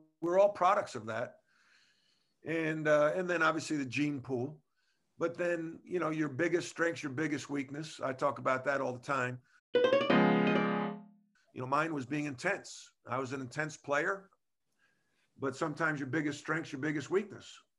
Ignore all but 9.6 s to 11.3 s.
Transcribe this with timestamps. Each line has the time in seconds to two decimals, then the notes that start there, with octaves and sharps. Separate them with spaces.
9.75 B4
9.84 C5
9.93 C#5
10.01 D5
10.10 C#3 F3 G#3 B3 D#5
10.47 D#5
10.55 D5